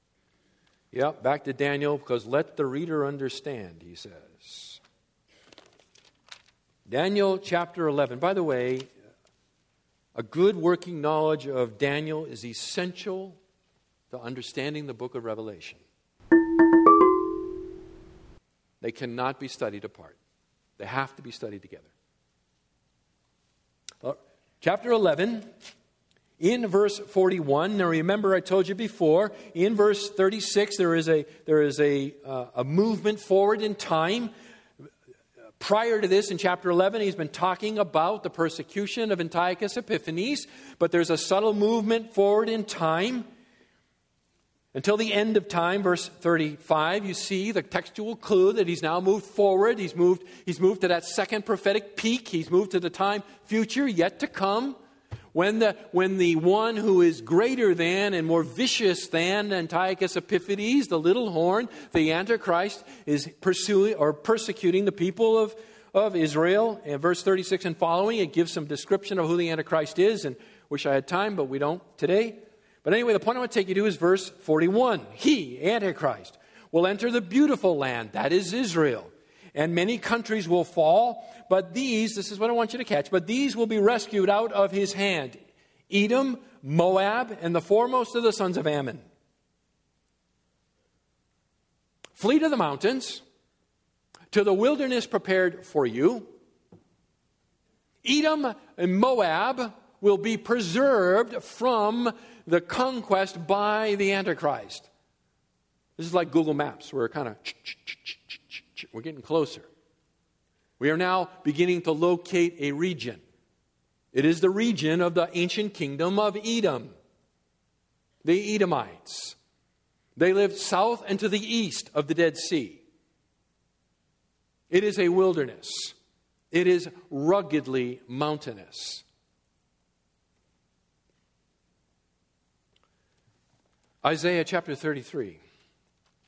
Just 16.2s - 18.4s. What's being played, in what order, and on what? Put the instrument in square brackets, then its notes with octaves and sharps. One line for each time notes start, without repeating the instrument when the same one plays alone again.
[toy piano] E4
E4
E4
G#4
F#4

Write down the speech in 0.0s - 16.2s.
Yep, back to Daniel, because let the reader understand, he says. Daniel chapter 11. By the way, a good working knowledge of Daniel is essential to understanding the book of Revelation.